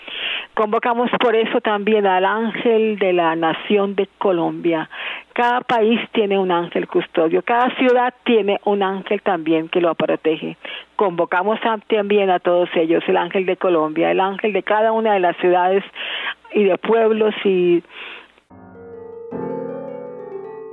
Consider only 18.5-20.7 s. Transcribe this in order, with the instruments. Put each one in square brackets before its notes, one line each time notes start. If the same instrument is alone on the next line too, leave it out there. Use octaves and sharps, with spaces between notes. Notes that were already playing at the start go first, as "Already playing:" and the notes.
Already playing: [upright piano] G#1 F#2
[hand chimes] A#4
A4
A#4
[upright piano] D#2 C#3 F3 A3 C4 [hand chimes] A#4
[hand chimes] B4
C5
C#5
B4
A4
G#4
G4
A4